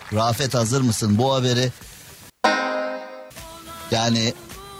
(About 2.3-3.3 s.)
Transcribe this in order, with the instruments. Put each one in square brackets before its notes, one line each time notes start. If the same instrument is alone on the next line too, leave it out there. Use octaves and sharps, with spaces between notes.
[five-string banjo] G#3 C4 D#4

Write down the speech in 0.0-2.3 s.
Rafet hazır mısın? Bu haberi